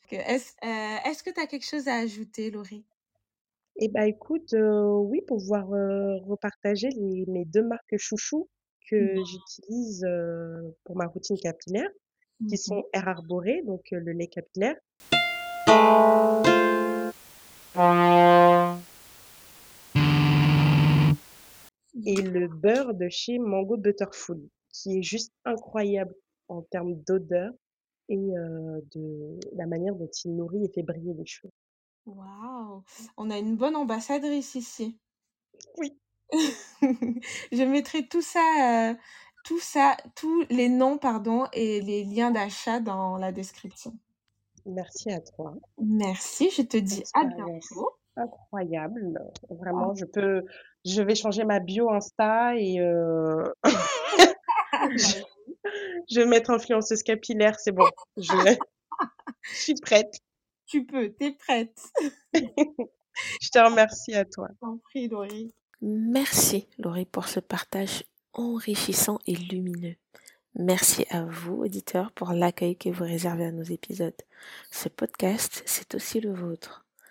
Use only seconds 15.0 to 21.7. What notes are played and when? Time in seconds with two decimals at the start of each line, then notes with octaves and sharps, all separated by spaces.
15.12 F5
15.67 G#3 A3 B4
16.44 F4 C5
17.77 F3
19.96 E2 D3